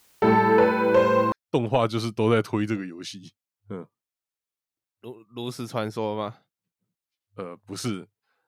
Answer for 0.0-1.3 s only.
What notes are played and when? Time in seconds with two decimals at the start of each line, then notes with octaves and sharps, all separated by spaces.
0.22 A2 G3 A4
0.58 B4
0.94 C5